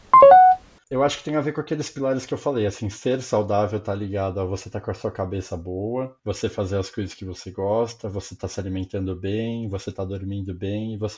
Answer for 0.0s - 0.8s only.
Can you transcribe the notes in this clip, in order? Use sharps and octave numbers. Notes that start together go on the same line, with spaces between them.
C6
C#5
F#5